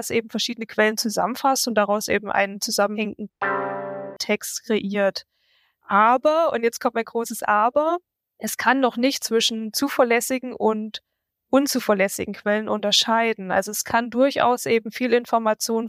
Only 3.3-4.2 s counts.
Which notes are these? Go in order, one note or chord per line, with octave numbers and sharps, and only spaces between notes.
C#3 G3 C4 G4 C5 A5